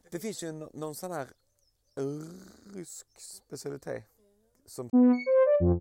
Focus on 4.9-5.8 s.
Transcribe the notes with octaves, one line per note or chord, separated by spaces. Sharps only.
B3
C#7
C5
D5
F2